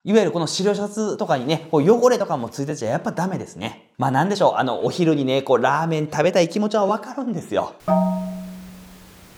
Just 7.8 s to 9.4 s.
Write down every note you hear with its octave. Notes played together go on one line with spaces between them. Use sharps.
F#3 E5 G5 A#5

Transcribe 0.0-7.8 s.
いわゆるこの白シャツとかにね、こう汚れとかもついてちゃやっぱダメですね。まあなんでしょう、あの、お昼にね、こうラーメン食べたい気持ちはわかるんですよ。